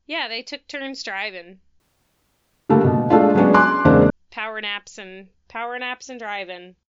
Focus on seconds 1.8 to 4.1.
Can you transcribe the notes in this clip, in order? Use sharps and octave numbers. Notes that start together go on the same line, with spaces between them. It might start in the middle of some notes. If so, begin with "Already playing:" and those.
D3 G3 A3 A#3
B2
G#3 A3 D4 F4
F#3 G#3 B3 C#4 D4 F#4
G#5 C6 D6 F#6
E2 C#3 G#3 A#3 C4 D4